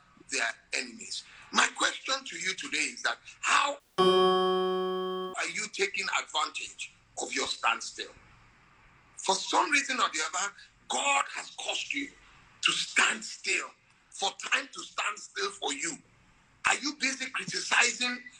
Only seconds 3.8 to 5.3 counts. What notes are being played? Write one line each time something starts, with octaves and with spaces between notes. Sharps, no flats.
F#3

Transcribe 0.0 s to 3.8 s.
their enemies. My question to you today is that how